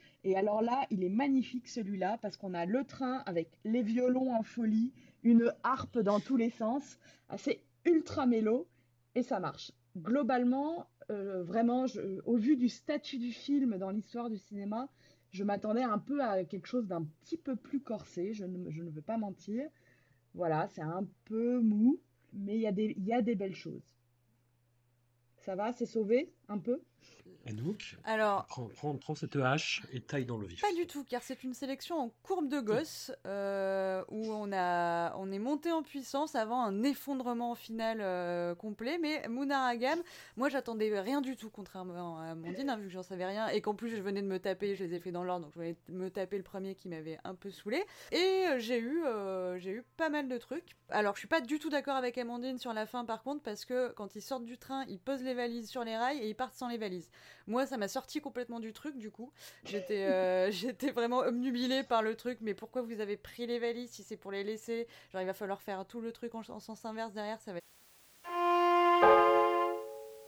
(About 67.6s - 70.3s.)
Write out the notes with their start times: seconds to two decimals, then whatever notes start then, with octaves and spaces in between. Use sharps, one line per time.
68.30 F4
69.02 A4 C#5 G#5